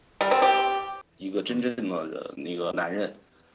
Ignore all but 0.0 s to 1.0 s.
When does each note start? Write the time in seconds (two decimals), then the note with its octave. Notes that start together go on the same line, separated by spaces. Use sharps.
0.21 G3
0.31 C4
0.42 G4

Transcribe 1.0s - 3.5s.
一个真正的那个男人。